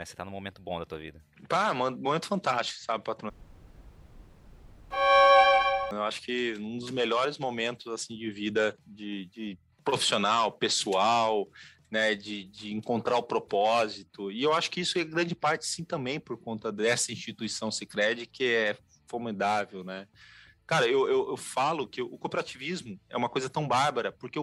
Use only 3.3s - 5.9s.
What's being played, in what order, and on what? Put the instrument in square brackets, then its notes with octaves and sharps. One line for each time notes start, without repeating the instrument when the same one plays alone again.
[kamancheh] C#5 G5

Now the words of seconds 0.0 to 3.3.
Você está num momento bom da tua vida. Pá, momento fantástico, sabe, patrão?